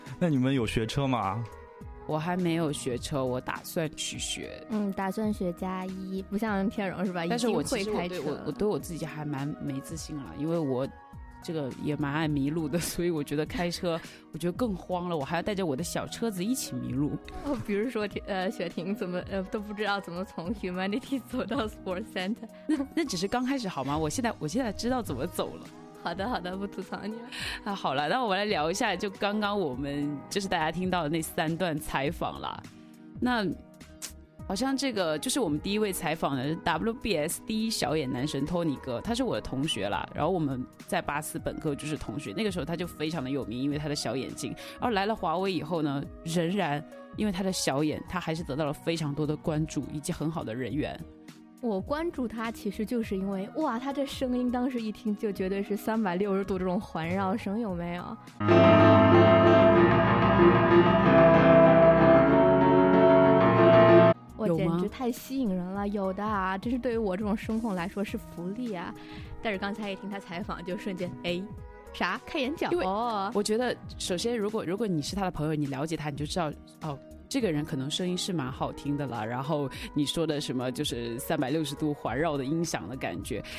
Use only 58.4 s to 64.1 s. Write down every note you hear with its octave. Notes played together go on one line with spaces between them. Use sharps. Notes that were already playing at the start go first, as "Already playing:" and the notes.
Already playing: G#2
F3 A3 C4
G#2
F3 A3 C4
G#2
F3 A3 C4
G#2
F3 A3 C4
C2
A#2 F3
C2
A#2 F3
C2
A#2 F3
C2
A#2 F3
C2
C3 E3 A3 C4
C2
C3 E3 A3 C4
C2
C3 E3 A3 C4
C2
C3 E3 A3 C4
C#3
F#3 A3
C#3
F#3 A3
C#3
F#3 A3
C#3
F#3 A3
A#2
F3 A3 C4
A#2
F3 A3 C4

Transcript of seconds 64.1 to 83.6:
我简直太吸引人了，有的啊，这是对于我这种声控来说是福利啊。但是刚才一听他采访，就瞬间哎，啥开眼角？哦，我觉得首先，如果如果你是他的朋友，你了解他，你就知道哦。这个人可能声音是蛮好听的啦，然后你说的什么就是三百六十度环绕的音响的感觉，